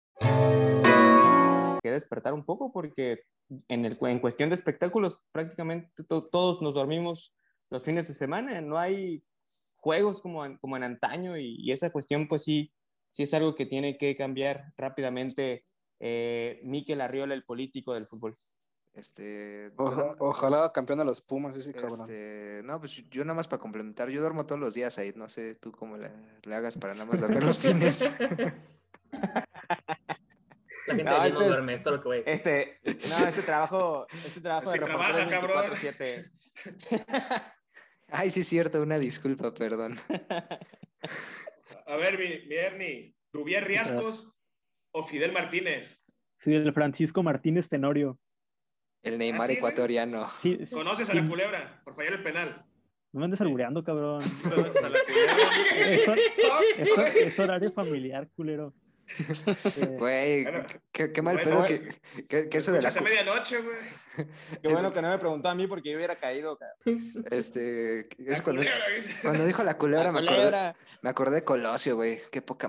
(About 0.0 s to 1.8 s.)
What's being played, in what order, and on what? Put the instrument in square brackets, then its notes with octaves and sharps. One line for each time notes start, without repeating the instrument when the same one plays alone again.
[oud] A2 C3 A4 [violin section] G4 C#5 D#5
[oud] A#3 D#5 [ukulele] E4 B4 [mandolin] F#4 [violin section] C#5
[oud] F3 [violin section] C#4 D4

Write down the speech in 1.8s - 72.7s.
que despertar un poco porque en, el, en cuestión de espectáculos prácticamente todos nos dormimos los fines de semana, no hay juegos como, en, como en antaño y, esa cuestión pues sí, sí es algo que tiene que cambiar rápidamente eh, Miquel Arriola, el político del fútbol. Este, ojalá campeón de los Pumas, ese cabrón. Este, no, pues yo nada más para complementar, yo duermo todos los días ahí, no sé tú cómo le, hagas para nada más dormir los fines. La gente no, este no duerme, esto es lo que voy a decir. Este, no, este trabajo, este trabajo de reportero 24-7. Ay, sí es cierto, una disculpa, perdón. A ver, mi, mi Ernie, ¿Rubier Riascos o Fidel Martínez? Fidel Francisco Martínez Tenorio. El Neymar ¿Ah, ecuatoriano. ¿Conoces a la culebra por fallar el penal? No me andes albureando, cabrón. es, horario familiar, culero. Güey, qué, mal pedo que, que, eso de la... Hace medianoche, güey. Qué bueno que no me preguntó a mí porque yo hubiera caído, cabrón. Este, es cuando, cuando dijo la culebra, me, Acordé, me acordé de Colosio, güey. Qué poca